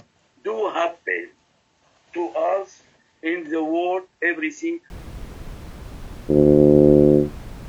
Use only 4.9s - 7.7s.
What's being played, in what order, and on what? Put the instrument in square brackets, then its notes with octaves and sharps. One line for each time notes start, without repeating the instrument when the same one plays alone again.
[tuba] D2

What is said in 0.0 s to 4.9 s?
do happen to us in the world, everything.